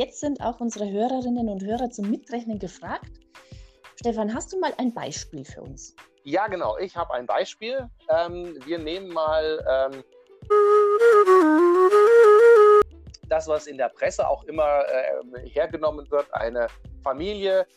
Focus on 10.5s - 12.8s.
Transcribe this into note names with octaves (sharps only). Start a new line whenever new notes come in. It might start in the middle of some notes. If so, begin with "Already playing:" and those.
Already playing: G#4
A#4
G#4
F#4
D#4
F4
F#4
G#4
A#4
G#4
A#4
G#4